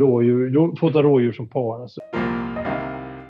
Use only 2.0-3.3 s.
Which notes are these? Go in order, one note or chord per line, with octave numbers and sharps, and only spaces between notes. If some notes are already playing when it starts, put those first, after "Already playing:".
Already playing: D#5
C2 A#2 F3 A#3 F4
D#5
C2 C3 D#3 F5